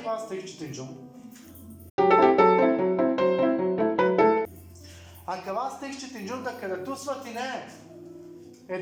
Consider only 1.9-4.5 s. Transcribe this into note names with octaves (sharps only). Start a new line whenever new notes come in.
F#3 G4
A4
C4 E4 G4
F#3 A4
C4 E4
F#3
C4 E4
F#3 C5
C4 E4
F#3
A3 E4
F#3 B4
A3 E4 A4